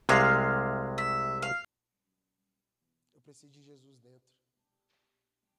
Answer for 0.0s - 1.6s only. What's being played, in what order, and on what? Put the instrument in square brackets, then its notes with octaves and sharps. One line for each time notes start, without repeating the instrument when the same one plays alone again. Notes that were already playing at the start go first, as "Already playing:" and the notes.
[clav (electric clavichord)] C2 C3 G#3 [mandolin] F5
[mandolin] E5
F5